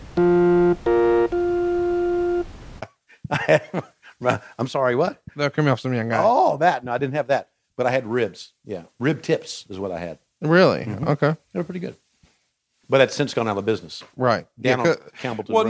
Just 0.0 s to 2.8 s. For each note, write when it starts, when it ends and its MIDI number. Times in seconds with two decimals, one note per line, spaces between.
0.17 0.72 53
0.17 0.72 65
0.86 1.26 65
0.86 1.26 70
1.32 2.41 65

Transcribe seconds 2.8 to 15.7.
I had, I'm sorry, what? The cream of some young guy. Oh, that. No, I didn't have that, but I had ribs. Yeah, rib tips is what I had. Really? Mm-hmm. Okay. They were pretty good, but that's since gone out of business. Right. Down Yeah, on co- Campbellton well, Road.